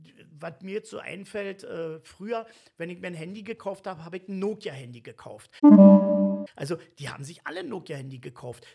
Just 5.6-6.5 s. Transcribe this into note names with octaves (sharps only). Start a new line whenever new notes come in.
D4
G#3
G3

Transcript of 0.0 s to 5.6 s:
was mir jetzt so einfällt, äh, früher, wenn ich mir ein Handy gekauft habe, habe ich ein Nokia-Handy gekauft.